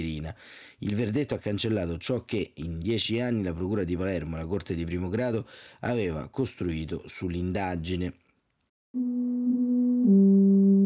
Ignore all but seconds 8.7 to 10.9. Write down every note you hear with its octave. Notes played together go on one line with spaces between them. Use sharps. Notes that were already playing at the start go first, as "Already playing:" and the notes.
B3
B3
G3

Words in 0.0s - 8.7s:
Irina. Il verdetto ha cancellato ciò che in dieci anni la Procura di Palermo, la Corte di primo grado, aveva costruito sull'indagine.